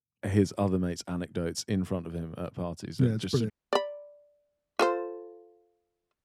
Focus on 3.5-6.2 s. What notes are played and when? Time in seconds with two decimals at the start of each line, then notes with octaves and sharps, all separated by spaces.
3.73 D5 B5
4.79 F4 A4 C5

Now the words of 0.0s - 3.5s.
his other mates anecdotes in front of him at parties Yeah, it's just to brilliant.